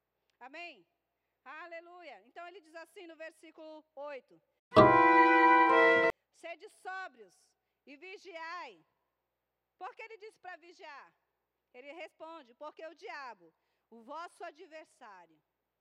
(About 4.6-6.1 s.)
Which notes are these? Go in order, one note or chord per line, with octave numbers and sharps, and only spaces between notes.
G#2 E4 F4 G4 B4 G5 B5
A#4 C5 E5